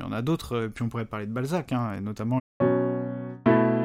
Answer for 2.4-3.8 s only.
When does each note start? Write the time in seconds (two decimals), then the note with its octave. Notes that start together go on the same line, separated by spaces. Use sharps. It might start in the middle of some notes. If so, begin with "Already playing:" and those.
2.60 B2 F#3 C#4
3.46 B2 A3 E4